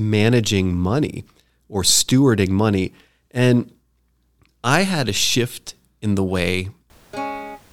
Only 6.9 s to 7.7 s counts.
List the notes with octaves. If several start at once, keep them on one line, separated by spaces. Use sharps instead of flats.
G#3 C#4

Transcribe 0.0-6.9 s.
managing money or stewarding money. And I had a shift in the way